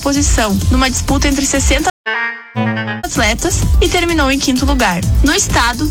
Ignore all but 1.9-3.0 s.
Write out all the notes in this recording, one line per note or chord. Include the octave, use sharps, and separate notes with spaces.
A3
A#3
A2 B3
A#3
A3
G#3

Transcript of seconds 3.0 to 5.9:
atletas e terminou em quinto lugar. No estado,